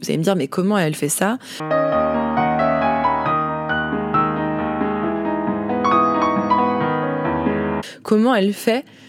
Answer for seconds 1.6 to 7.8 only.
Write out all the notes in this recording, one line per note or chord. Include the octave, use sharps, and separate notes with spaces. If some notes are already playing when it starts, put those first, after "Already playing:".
Already playing: D#3
C#4 D#5
D#2 D#5
A#3
D#3 F#5
C#4 E5
D#2 G#5
A#3 B5
D#3 D#6
D#4
D#2 F#6
G#3
D#3 E6
D#4
D#2
G#3
E3
D#4
G#2
B3
C#6
E3 D#6
D#4
C#6
G#2
B5
B3
D#3
C#4
E2
G#3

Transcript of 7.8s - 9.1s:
Comment elle fait